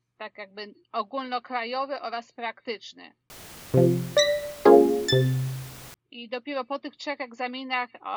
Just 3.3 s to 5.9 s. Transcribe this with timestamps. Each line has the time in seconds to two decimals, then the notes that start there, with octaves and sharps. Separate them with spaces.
3.74 C3 F3
4.17 D5 A#6 B6
4.65 G#3 A#3 C#4 F4 G#4
5.08 C3 A6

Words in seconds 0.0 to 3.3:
tak jakby ogólnokrajowy oraz praktyczny.